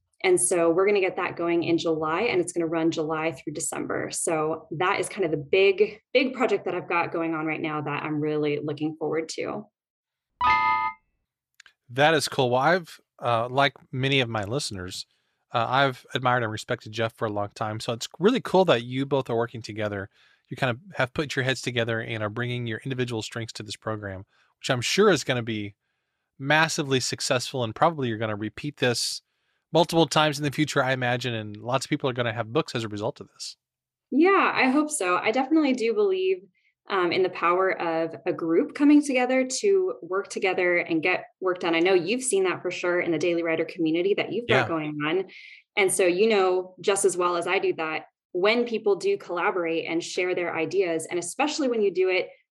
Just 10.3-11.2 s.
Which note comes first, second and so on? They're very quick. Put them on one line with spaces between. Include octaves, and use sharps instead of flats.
B5 D#6 A5 C7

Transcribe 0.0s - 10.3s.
And so we're going to get that going in July and it's going to run July through December. So that is kind of the big, big project that I've got going on right now that I'm really looking forward to.